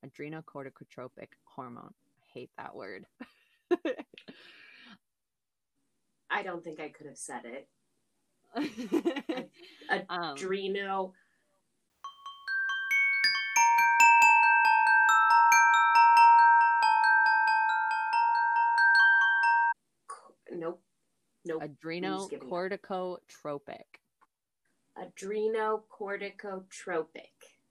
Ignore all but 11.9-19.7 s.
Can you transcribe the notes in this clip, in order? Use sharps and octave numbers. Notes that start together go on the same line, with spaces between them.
C#6
C#6
G6
C#6
C#6 C#7
G6
A6
C#6
A#5 D7
G6 D7
A#5 E7
A5 E7
G6
A5
G6
E6
A#5
G6 D7
E6
A#5
A#5
G6
A#5
A5
G6
A5
A5
F6
A5
A#5
G6
A#5
G6
C#6 G6
C#6
A#5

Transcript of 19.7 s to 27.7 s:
Nope. Nope. adrenocorticotropic. Adrenocorticotropic.